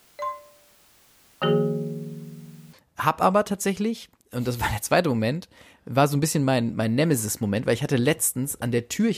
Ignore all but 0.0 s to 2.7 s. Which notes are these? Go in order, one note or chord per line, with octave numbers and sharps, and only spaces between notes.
D5 C6
D#3 F3 A#3 F#4 G#4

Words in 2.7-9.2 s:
Hab aber tatsächlich, und das war der zweite Moment, war so ein bisschen mein, mein Nemesis-Moment, weil ich hatte letztens an der Tür, ich